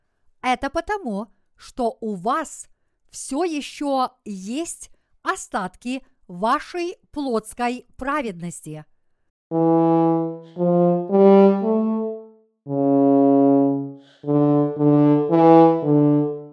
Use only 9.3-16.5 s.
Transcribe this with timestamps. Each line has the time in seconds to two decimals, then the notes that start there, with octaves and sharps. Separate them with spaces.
9.53 E3
10.58 F3
11.10 G3
11.63 A3
12.68 C#3
14.26 D3
14.78 D3
15.30 E3
15.83 D3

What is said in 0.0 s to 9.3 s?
Это потому, что у вас все еще есть остатки вашей плотской праведности.